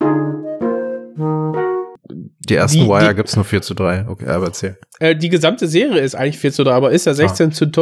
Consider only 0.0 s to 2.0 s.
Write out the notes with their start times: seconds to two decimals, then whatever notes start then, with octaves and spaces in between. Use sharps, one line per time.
0.01 D3 D#4 F4 G#4
0.44 D#5
0.61 A#3 F4 C5
1.17 D#3
1.54 F#4 A#4 F#5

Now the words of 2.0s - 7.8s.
Die ersten Die- Wire die- gibt's nur 4 zu 3. Okay, aber erzähl. äh, die gesamte Serie ist eigentlich 4 zu 3, aber ist ja 16 zu